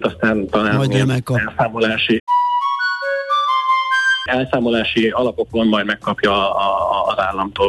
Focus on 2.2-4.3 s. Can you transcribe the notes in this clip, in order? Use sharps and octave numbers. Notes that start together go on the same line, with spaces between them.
B5
C#6
F#6
C#5
D6
C6
C6
G6